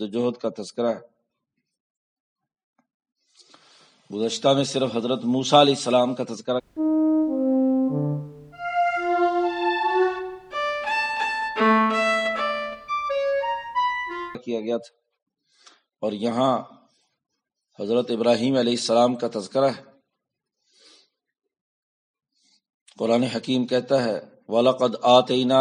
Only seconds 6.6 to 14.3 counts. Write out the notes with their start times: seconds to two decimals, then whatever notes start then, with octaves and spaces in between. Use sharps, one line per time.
6.78 D#4
7.29 C4
7.90 D3
8.51 F5
8.95 F4
9.38 A5
9.76 F#4
10.51 D5
10.85 A5
11.17 A5
11.56 A3
11.91 E5
12.36 D5
12.89 D6
13.10 C#5
13.42 A#5
13.75 B5
14.09 F4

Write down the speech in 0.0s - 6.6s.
وجہد کا تذکرہ ہے۔ گزشتہ میں صرف حضرت موسا علیہ السلام کا تذکرہ